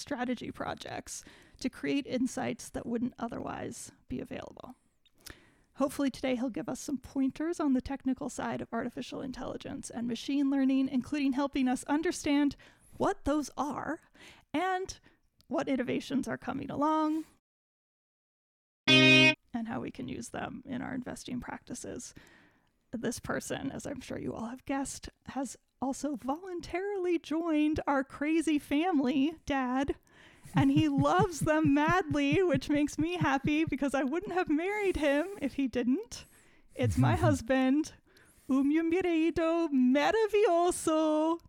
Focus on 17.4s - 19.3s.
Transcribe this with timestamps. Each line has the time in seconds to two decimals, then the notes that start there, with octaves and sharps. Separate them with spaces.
18.88 C3 D#4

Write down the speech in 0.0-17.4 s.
strategy projects to create insights that wouldn't otherwise be available. Hopefully, today he'll give us some pointers on the technical side of artificial intelligence and machine learning, including helping us understand what those are and what innovations are coming along